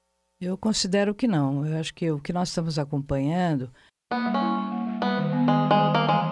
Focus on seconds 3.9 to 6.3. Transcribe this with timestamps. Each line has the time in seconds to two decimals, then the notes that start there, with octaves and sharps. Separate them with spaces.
4.11 A#3 B3
4.26 G3
4.34 C#4
4.42 E4
4.57 G3
4.72 A#3
4.87 G3
5.02 G3 B3
5.18 D#3
5.33 B3
5.48 D#3 G#3
5.64 G3
5.71 G#3
5.79 D#3
5.94 G3 A#3
6.09 E3 G#3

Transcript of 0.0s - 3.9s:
Eu considero que não. Eu acho que o que nós estamos acompanhando